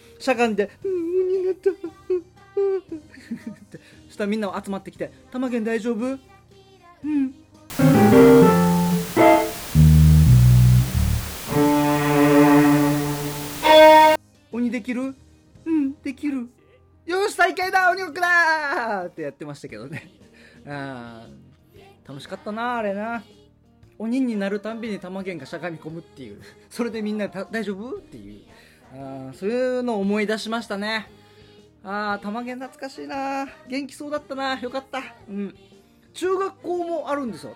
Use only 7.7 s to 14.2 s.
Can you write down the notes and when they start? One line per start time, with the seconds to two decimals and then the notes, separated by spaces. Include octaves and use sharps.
7.79 D#3 C4 C#4
7.94 A2 G#3 B3 G4
8.12 D3 C4 D4 G4 A#4
8.42 F3 A4
9.17 E4 F4 A4 C5 D#5 F5
9.75 D#2
10.26 B1
10.94 D1
11.49 D3
13.64 D#4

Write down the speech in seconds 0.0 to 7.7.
しゃがんで、うん、鬼になった。ってそしたらみんな集まってきて「玉源大丈夫？うん。